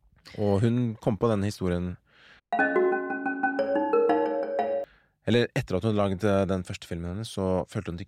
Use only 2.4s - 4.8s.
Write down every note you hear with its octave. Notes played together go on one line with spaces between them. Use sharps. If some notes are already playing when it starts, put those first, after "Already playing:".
F5
C#4 D#5
F#4
C#4
C#4
C#4
C#4
C#5
D#4
A#4
D#4 C#5 F5
C#5
C#5
C#5 F5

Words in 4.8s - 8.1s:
Eller etter at hun laget eh, den første filmen hennes, så følte hun at hun